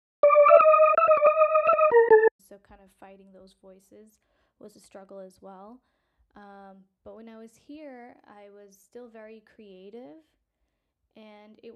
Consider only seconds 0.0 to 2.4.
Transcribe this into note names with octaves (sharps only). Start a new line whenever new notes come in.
D5
E5
D#5
E5
D#5
D5
D#5
E5
D#5
A#4
A4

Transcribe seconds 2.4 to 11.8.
so kind of fighting those voices was a struggle as well. Um, but when i was here i was still very creative. And it